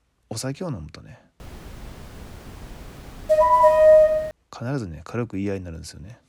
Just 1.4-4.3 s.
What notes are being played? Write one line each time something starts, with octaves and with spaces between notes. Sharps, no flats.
D#5
B5
B5
D#5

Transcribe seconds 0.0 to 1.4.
お酒を飲むとね